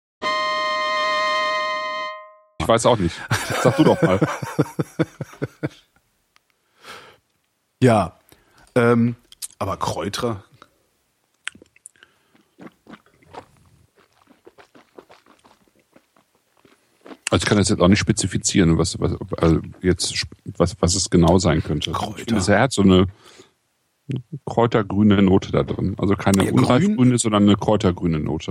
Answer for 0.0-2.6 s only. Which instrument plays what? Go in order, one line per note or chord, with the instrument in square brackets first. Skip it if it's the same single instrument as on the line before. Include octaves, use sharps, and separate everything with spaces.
[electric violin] D#5 C6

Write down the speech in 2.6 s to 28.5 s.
Ich weiß auch nicht. Sag du doch mal. Ja, ähm, aber Kräuter, Also ich kann das jetzt auch nicht spezifizieren, was, was also jetzt was, was es genau sein könnte. Kräuter. Ich Er hat so eine kräutergrüne Note da drin. Also keine Ja, unreifgrüne, sondern eine kräutergrüne Note.